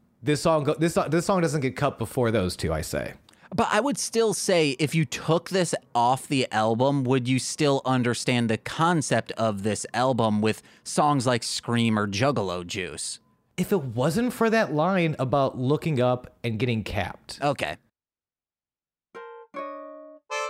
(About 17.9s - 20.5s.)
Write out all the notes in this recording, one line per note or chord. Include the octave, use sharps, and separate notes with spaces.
A#4 C5 A5
D4 C#5 D#5
A4 C5 D5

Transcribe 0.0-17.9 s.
This song go, this song- this song doesn't get cut before those two. I say. But I would still say if you took this off the album, would you still understand the concept of this album with songs like Scream or Juggalo Juice? If it wasn't for that line about looking up and getting capped, Okay.